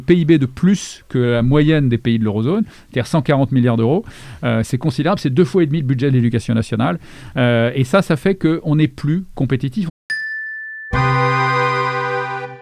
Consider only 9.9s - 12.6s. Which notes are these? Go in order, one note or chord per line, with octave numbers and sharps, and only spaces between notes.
A6
C3 G4 B4 G5 C6 D#6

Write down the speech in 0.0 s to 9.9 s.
PIB de plus que la moyenne des pays de l'eurozone, c'est-à-dire 140 milliards d'euros. Euh, c'est considérable, c'est deux fois et demi le budget de l'éducation nationale. Euh, et ça, ça fait qu'on n'est plus compétitif,